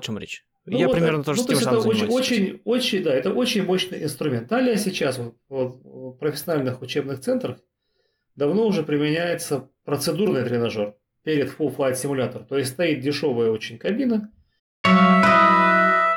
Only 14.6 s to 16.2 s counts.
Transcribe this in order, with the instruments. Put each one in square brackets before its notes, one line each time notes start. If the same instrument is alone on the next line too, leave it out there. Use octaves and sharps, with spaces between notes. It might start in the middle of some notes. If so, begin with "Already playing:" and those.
[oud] F#3 [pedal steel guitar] C#5 F5 [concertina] E5
[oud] F#3 E4 [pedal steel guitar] B4 D#5